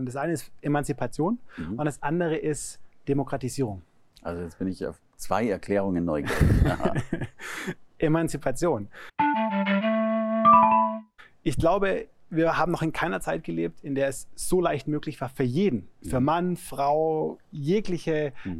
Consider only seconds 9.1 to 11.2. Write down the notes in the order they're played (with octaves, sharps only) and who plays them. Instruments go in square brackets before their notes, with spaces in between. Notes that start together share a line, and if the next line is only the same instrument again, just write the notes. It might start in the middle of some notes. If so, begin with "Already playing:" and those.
[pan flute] D4 [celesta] A5
[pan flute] A3
G3
G3
A3
[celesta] D6
B5
A5
B5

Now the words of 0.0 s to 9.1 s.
Und das eine ist Emanzipation mhm. und das andere ist Demokratisierung. Also jetzt bin ich auf zwei Erklärungen neugierig. Emanzipation.